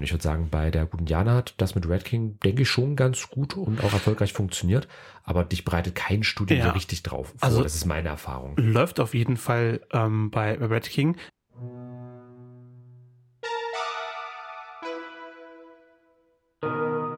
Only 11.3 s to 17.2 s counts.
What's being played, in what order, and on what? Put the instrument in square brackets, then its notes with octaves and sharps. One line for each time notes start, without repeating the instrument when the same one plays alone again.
[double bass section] B2
[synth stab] A#4 A5 A#5
E5 F#5 A5 D6 D#6 F6
E4 B4
[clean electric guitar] B2 D#3 [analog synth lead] A#4 [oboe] D#6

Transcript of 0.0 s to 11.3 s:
Ich würde sagen, bei der guten Jana hat das mit Red King, denke ich, schon ganz gut und auch erfolgreich funktioniert, aber dich bereitet kein Studium ja. so richtig drauf vor. Also, das ist meine Erfahrung. Läuft auf jeden Fall ähm, bei, bei Red King.